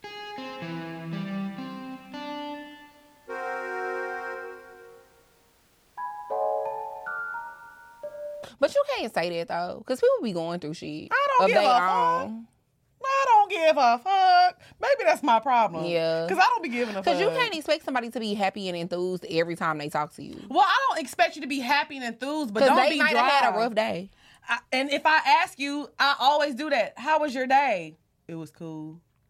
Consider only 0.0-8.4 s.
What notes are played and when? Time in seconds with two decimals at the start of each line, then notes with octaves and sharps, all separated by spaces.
0.04 G#4
0.38 C4
0.62 E3
1.13 G3
1.58 C4
2.14 D4
3.29 C4 F#4 A#4 C5
5.97 G#5 B5 G#6
6.30 A4 C#5 D#5 F#5 G#5 C6
6.66 A5
7.06 D6 F6 F#6
7.34 A#5
8.03 D5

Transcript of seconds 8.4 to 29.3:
But you can't say that though, because people be going through shit. I don't give a fuck. I don't give a fuck. Maybe that's my problem. Yeah. Because I don't be giving a fuck. Because you can't expect somebody to be happy and enthused every time they talk to you. Well, I don't expect you to be happy and enthused, but don't they be might dry. have had a rough day. I, and if I ask you, I always do that. How was your day? It was cool.